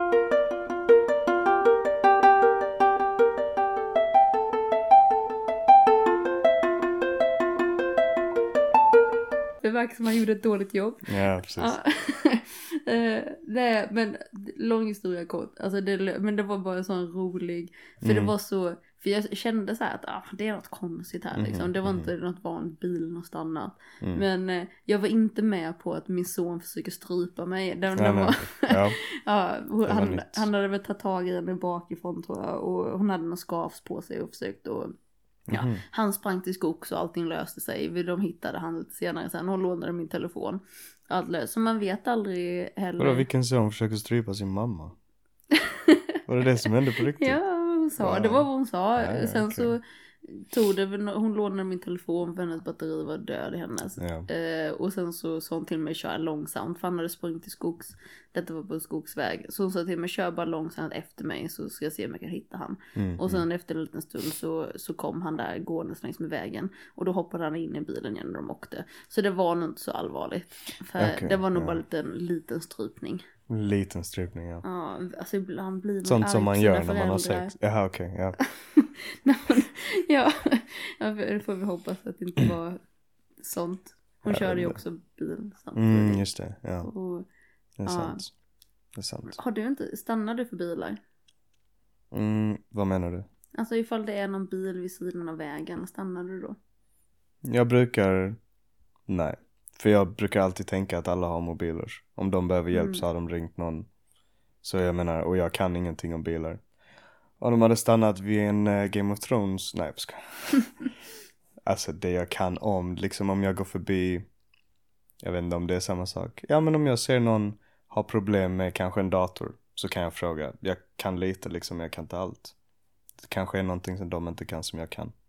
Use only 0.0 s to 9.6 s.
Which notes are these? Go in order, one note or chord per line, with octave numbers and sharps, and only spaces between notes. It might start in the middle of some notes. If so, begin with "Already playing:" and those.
Already playing: F4
A#4
D5
F4
F4
A#4
D5
F4
G4
A#4
D5
G4
G4
A#4
D5
G4
G4
A#4
D5
G4
A4
E5
G5
A4
A4
E5
G5
A4
A4
E5
G5
A4
F4
C5
E5
F4
F4
C5
E5
F4
F4
C5
E5
F4
A#4
D5
A5
A#4
A#4
D5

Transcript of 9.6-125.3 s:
Det verkar som han gjorde ett dåligt jobb. Ja, precis. Eh, nej, men lång historia kort. Alltså det, men det var bara en sån rolig. För Mm. det var så, för jag kände så här att ah, det är något konstigt här liksom. Mhm, Det var inte något vanligt bil någonstans annat. Mm. Men eh, jag var inte med på att min son försöker strypa mig. Den, den var, Ja, ja, han, han hade väl tagit tag i henne bakifrån tror jag. Och hon hade någon skavs på sig och försökt att Ja, Mhm. han sprang till skogs och allting löste sig. De hittade han lite senare sen. Hon lånade min telefon. Löst. Så man vet aldrig heller. Vadå, vilken son försöker strypa sin mamma? Var det det som hände på riktigt? Ja, hon sa. Wow. Det var vad hon sa. Ja, Sen okej. så tog det, hon lånade min telefon för hennes batteri var död i hennes. Ja. Eh, och sen så sa hon till mig köra långsamt för han hade sprungit till skogs. Detta var på en skogsväg. Så hon sa till mig kör bara långsamt efter mig så ska jag se om jag kan hitta han. Mm, Och sen efter en liten stund så, så kom han där gåendes längs med vägen. Och då hoppade han in i bilen igen när de åkte. Så det var nog inte så allvarligt. För Okej, det var nog ja. bara en liten strypning. Liten strypning, ja. Ja, alltså ibland blir man Sånt som man gör när man har sex. Jaha, okej, ja. Nej, men, ja, ja, det får vi hoppas att det inte var sånt. Hon Jag körde ju också bil samtidigt. Mm, just det, ja. Och, Det är Ja. sant. Det är sant. har du inte, stannar du för bilar? Mm, vad menar du? Alltså ifall det är någon bil vid sidan av vägen, stannar du då? Jag brukar, nej. För jag brukar alltid tänka att alla har mobiler. Om de behöver hjälp Mm. så har de ringt någon. Så jag menar, och jag kan ingenting om bilar. Om de hade stannat vid en eh, Game of Thrones, nej jag skojar. Alltså det jag kan om, liksom om jag går förbi, jag vet inte om det är samma sak. Ja men om jag ser någon ha problem med kanske en dator så kan jag fråga. Jag kan lite liksom, jag kan inte allt. Det kanske är någonting som de inte kan som jag kan.